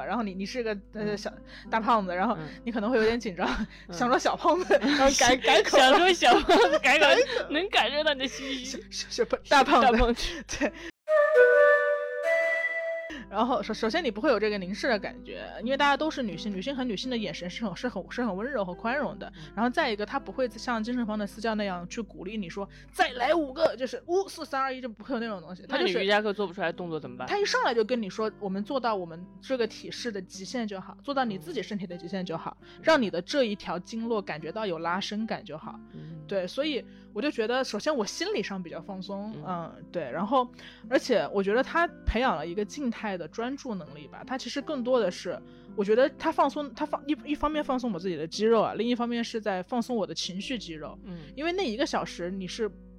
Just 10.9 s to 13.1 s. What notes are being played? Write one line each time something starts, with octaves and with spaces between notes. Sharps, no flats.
D#5
D5
B4
D5
E5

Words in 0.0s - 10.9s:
然后你你是个呃小大胖子，然后嗯你可能会有点紧张，想说小胖子， 然后改改口，想说小胖子改口，能感受到你的心虚。小小不大胖子，大胖子， 对，